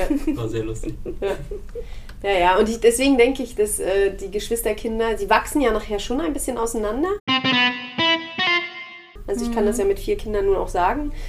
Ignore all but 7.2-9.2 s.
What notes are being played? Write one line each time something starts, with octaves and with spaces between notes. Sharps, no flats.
C4
C4
B3
E4
F#4
F4